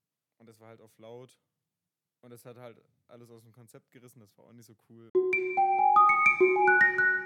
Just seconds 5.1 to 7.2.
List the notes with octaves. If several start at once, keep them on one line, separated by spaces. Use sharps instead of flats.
F#4
D7
G5
G#5
D#6
C#7
D7
F#4
G#5
F#6
A#6
F#6